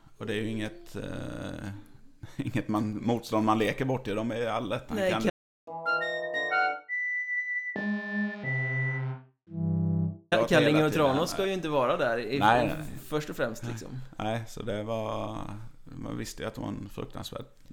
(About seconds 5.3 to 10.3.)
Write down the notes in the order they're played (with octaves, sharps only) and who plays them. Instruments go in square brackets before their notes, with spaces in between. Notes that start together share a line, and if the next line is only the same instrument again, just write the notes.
[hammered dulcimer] E3
[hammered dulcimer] D#3 F3 D#4 [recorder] F6
[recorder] A#6
[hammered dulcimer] D3 D#4 [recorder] A#6
[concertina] F#5 [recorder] F6
[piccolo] B6
[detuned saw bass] G#3 [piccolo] A6
[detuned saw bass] C3 [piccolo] B6
[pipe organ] G2 E3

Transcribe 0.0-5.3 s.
Och det är ju inget, eh, inget man, motstånd man leker bort i. De är alla Nej,